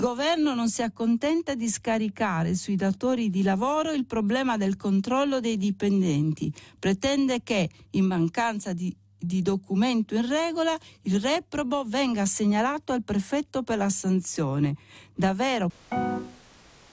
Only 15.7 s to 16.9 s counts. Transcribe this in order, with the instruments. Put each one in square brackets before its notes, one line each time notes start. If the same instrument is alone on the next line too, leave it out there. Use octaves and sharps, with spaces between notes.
[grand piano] G#2 F#3 B3 F#5